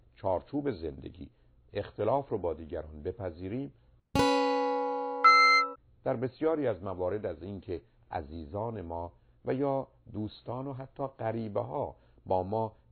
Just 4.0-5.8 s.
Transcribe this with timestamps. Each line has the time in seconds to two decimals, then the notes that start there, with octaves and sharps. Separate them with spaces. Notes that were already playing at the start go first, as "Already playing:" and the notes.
4.15 C#4 B4
5.24 E6 C7